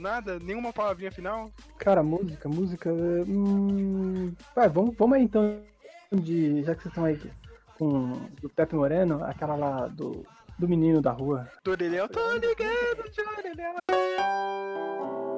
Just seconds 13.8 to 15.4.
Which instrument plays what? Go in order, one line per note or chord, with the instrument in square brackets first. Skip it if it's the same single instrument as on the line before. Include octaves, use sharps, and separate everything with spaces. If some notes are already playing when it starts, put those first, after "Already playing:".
[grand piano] F#4 C#5
[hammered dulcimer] G3 [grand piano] G5
[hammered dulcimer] E3
C3 A3 C#4